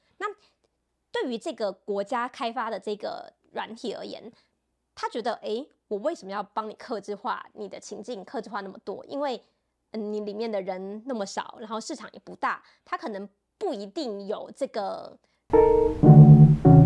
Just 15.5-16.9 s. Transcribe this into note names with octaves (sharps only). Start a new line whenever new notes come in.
D#4 A4 A#4
D3 D#3 A3 F#4
D2 C3 D#3 C#4 F#4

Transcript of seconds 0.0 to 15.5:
那对于这个国家开发的这个软体而言，他觉得，哎，我为什么要帮你克制化你的情境，克制化那么多？因为嗯，你里面的人那么少，然后市场也不大，他可能不一定有这个